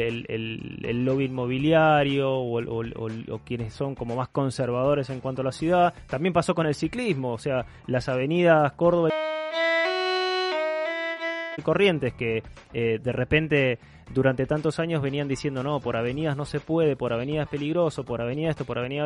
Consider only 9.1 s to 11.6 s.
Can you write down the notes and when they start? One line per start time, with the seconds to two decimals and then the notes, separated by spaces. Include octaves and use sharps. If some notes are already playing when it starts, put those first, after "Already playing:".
Already playing: D#4
9.52 E4
9.85 F#4
10.52 D#4
10.85 E4
11.18 E4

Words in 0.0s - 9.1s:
el, lobby inmobiliario o, quienes son como más conservadores en cuanto a la ciudad. También pasó con el ciclismo, o sea, las avenidas Córdoba